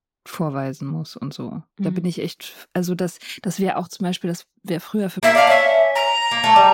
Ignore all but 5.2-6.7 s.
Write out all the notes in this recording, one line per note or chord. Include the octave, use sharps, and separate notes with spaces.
A#3 E5
D4 F5
C#4 E5
A#5
A#3
A3
G3